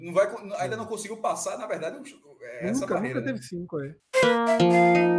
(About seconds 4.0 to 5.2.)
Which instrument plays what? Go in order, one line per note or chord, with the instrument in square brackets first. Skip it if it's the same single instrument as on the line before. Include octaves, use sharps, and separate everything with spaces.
[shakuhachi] C5
[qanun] A#3 [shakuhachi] B4
[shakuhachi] E5
[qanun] F3
[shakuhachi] F5
[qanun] D#4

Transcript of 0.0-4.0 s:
Não vai, ainda não conseguiu passar, na verdade, é essa nunca, barreira. Nunca teve né? cinco, é.